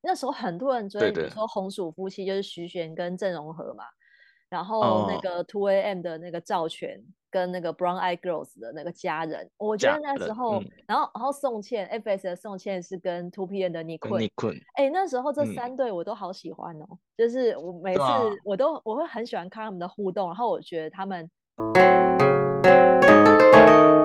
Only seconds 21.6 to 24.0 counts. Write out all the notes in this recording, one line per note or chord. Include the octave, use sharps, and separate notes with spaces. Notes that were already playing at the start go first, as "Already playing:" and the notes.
Already playing: A2
F#3 C4
C#3
F#3 C4
C#5
G#2 D#5
A4
C5
D#3 A3 C#4 C#5
D#5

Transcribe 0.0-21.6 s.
那时候很多人追，比如说红薯夫妻就是徐玄跟郑容和嘛，然后那个 Two A.M 的那个赵权。跟那个 Brown Eyed Girls 的那个家人，我觉得那时候，嗯、然后然后宋茜 FS 的宋茜是跟 Two P.M 的尼坤，尼坤，哎，那时候这三对我都好喜欢哦，嗯、就是我每次 我都、啊、我会很喜欢看他们的互动，然后我觉得他们